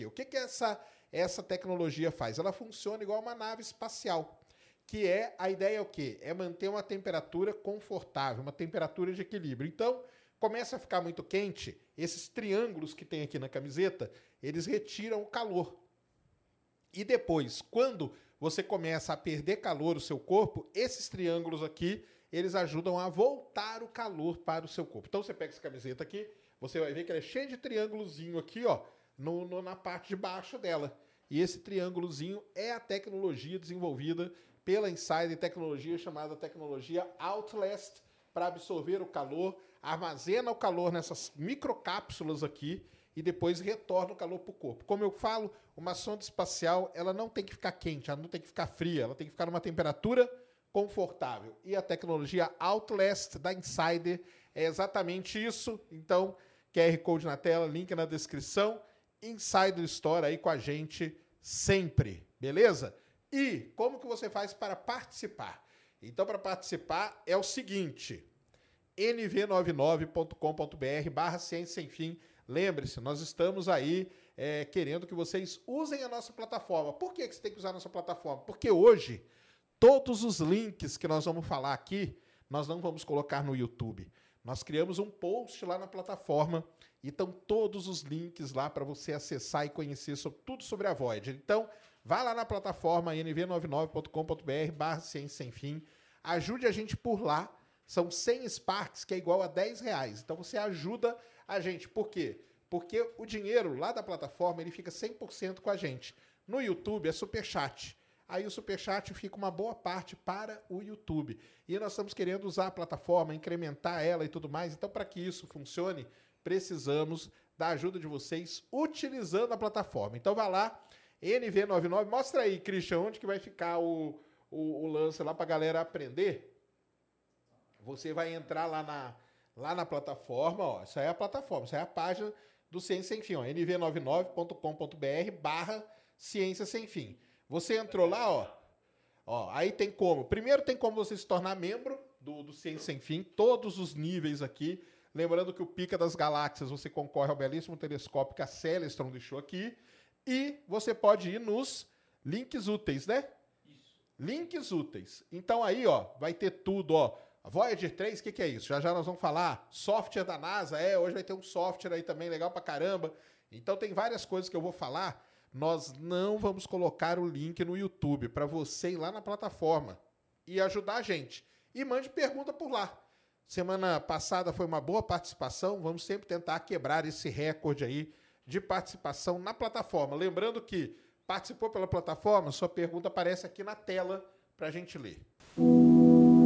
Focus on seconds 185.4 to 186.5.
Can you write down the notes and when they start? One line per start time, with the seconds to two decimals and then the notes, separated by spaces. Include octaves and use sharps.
185.59 G2 E3 B3